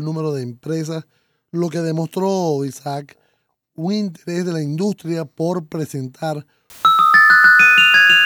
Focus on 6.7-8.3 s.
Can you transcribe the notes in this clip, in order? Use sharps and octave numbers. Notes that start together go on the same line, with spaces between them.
E6
D#6
A6
F#6
F#6
D#7
F7
G#6
F7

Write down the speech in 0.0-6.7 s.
el número de empresas, lo que demostró, Isaac, un interés de la industria por presentar,